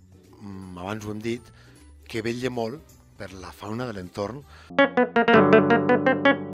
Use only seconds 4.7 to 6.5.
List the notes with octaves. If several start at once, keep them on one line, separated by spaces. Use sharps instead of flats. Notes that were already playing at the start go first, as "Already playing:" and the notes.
Already playing: F2
C#4
B3
A#3
A#3
G2 D3 F#3 A3
A3
A#3
B3
C4
C#4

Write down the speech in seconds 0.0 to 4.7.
mm, abans ho hem dit, que vetlla molt per la fauna de l'entorn,